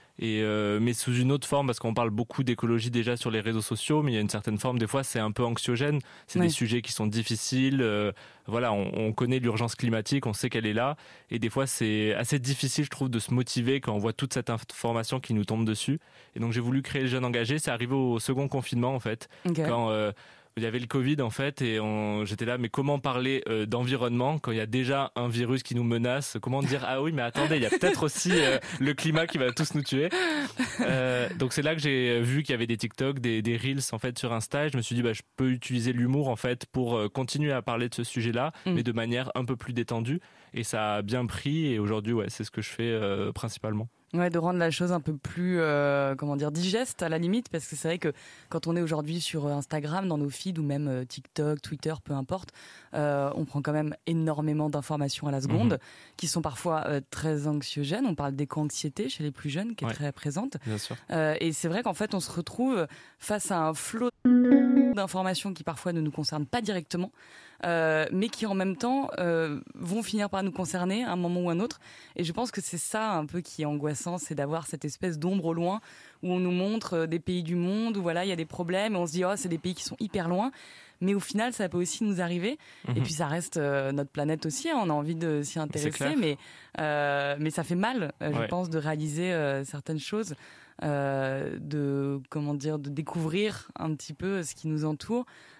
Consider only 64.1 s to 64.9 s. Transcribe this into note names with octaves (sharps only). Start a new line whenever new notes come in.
B3
B3
C#4
C#4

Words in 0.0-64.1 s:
Et euh, mais sous une autre forme parce qu'on parle beaucoup d'écologie déjà sur les réseaux sociaux mais il y a une certaine forme des fois c'est un peu anxiogène. C'est Oui. des sujets qui sont difficiles euh, voilà on, on connaît l'urgence climatique on sait qu'elle est là. Et des fois c'est assez difficile je trouve de se motiver quand on voit toute cette information qui nous tombe dessus. Et donc j'ai voulu créer le jeune engagé. C'est arrivé au second confinement en fait. Ok. quand euh, il y avait le Covid en fait et on, j'étais là mais comment parler euh, d'environnement quand il y a déjà un virus qui nous menace? Comment dire ah oui mais attendez il y a peut-être aussi euh, le climat qui va tous nous tuer. Euh, donc c'est là que j'ai vu qu'il y avait des TikTok des, des reels en fait sur Insta et je me suis dit bah je peux utiliser l'humour en fait pour euh, continuer à parler de ce sujet là Mm. mais de manière un peu plus détendue. Et ça a bien pris et aujourd'hui ouais c'est ce que je fais euh, principalement Ouais, de rendre la chose un peu plus, euh, comment dire, digeste à la limite, parce que c'est vrai que quand on est aujourd'hui sur euh, Instagram, dans nos feeds ou même euh, TikTok, Twitter, peu importe, euh, on prend quand même énormément d'informations à la seconde, Mhm. qui sont parfois euh, très anxiogènes. On parle d'éco-anxiété chez les plus jeunes, qui est Ouais. très présente. bien sûr Euh, et c'est vrai qu'en fait, on se retrouve face à un flot